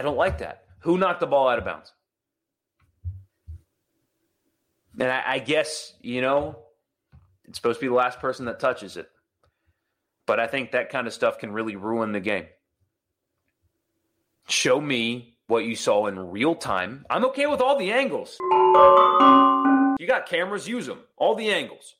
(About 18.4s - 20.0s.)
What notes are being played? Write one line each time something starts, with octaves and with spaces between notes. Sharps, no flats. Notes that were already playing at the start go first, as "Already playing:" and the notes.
Already playing: F#4
A5 B5
C#5 C6 D6
C#6 D#6
C#4 C6 D6
C#4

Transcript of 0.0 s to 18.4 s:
don't like that. Who knocked the ball out of bounds? And I, I guess, you know, it's supposed to be the last person that touches it. But I think that kind of stuff can really ruin the game. Show me what you saw in real time. I'm okay with all the angles.